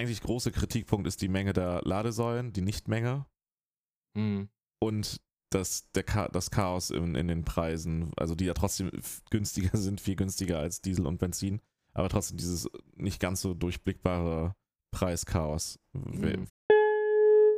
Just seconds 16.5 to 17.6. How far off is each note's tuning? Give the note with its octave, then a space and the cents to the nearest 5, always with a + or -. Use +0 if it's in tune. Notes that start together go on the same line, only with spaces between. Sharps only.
G#4 +40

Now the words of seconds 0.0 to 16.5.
eigentlich große Kritikpunkt ist die Menge der Ladesäulen, die Nichtmenge Mhm. Und das, der Cha das Chaos in, in den Preisen, also die ja trotzdem günstiger sind, viel günstiger als Diesel und Benzin, aber trotzdem dieses nicht ganz so durchblickbare Preischaos, Mhm.